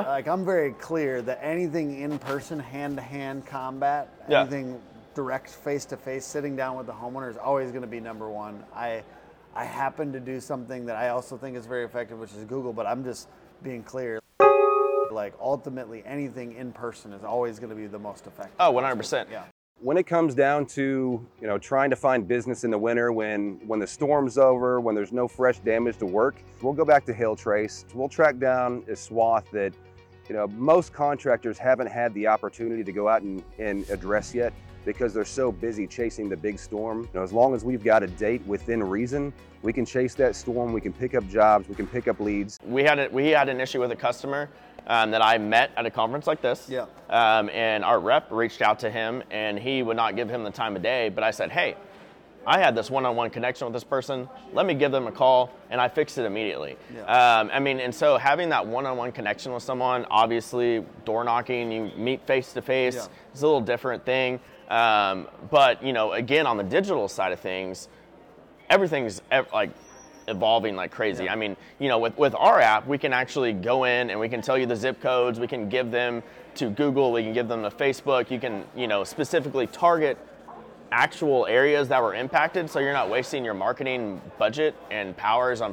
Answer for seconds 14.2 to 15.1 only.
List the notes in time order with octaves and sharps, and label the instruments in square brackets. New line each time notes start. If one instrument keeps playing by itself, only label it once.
[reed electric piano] G4 G#4 [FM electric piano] C#5 D#6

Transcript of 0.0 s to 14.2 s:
like I'm very clear that anything in person, hand to hand combat, Yeah. anything direct face to face, sitting down with the homeowner is always going to be number one. I I happen to do something that I also think is very effective, which is Google, but I'm just being clear.